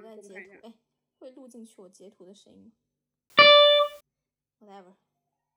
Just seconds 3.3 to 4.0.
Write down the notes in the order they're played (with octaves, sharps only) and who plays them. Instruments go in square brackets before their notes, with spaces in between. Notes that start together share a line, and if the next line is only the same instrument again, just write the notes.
[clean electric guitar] D5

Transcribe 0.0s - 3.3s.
我在截。图哎，会录进去我截图的声音